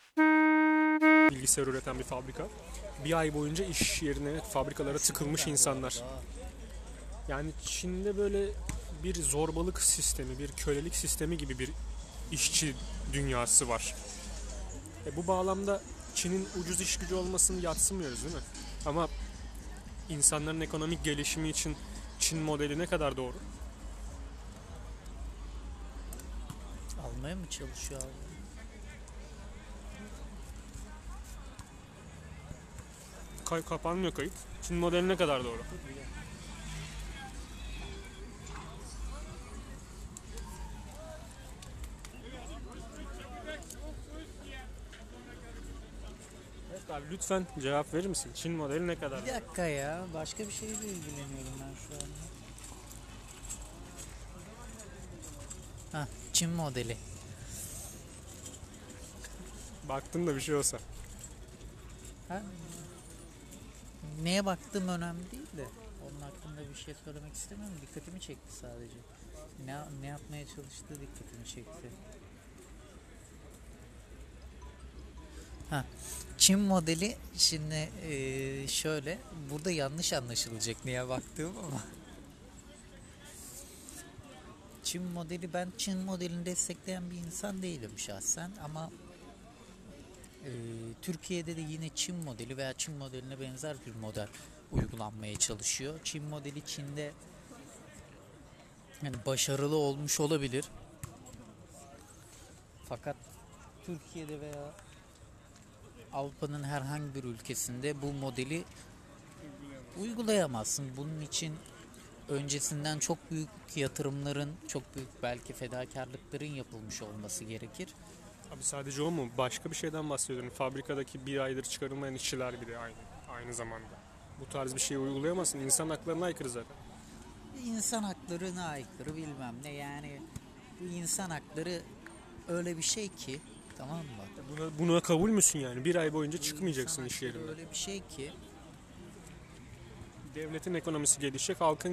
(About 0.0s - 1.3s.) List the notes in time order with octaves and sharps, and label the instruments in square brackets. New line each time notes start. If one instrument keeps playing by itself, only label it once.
[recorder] D#4
D#4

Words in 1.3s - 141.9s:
bilgisayar üreten bir fabrika. Bir ay boyunca iş yerine, fabrikalara tıkılmış insanlar. Yani Çin'de böyle bir zorbalık sistemi, bir kölelik sistemi gibi bir işçi dünyası var. E bu bağlamda Çin'in ucuz iş gücü olmasını yatsımıyoruz değil mi? Ama insanların ekonomik gelişimi için Çin modeli ne kadar doğru? Almaya mı çalışıyor abi? Kay kapanmıyor kayıt. Çin modeli ne kadar doğru? Evet abi lütfen cevap verir misin? Çin modeli ne kadar? Bir dakika ya. Başka bir şeyle ilgileniyorum ben şu anda. Ha, Çin modeli. Baktım da bir şey olsa. Ha? Neye baktığım önemli değil de onun hakkında bir şey söylemek istemiyorum. Dikkatimi çekti sadece. Ne, ne yapmaya çalıştığı dikkatimi çekti. Ha, Çin modeli şimdi eee, şöyle burada yanlış anlaşılacak neye baktığım ama Çin modeli ben Çin modelini destekleyen bir insan değilim şahsen ama ee, Türkiye'de de yine Çin modeli veya Çin modeline benzer bir model uygulanmaya çalışıyor. Çin modeli Çin'de yani başarılı olmuş olabilir. Fakat Türkiye'de veya Avrupa'nın herhangi bir ülkesinde bu modeli uygulayamazsın. Bunun için öncesinden çok büyük yatırımların, çok büyük belki fedakarlıkların yapılmış olması gerekir. Abi sadece o mu? Başka bir şeyden bahsediyorum. Fabrikadaki bir aydır çıkarılmayan işçiler bile aynı, aynı zamanda. Bu tarz bir şey uygulayamazsın. İnsan haklarına aykırı zaten. İnsan haklarına aykırı bilmem ne yani bu insan hakları öyle bir şey ki Tamam mı? Buna, buna kabul müsün yani? Bir ay boyunca çıkmayacaksın iş yerinden. Öyle bir şey ki Devletin ekonomisi gelişecek, halkın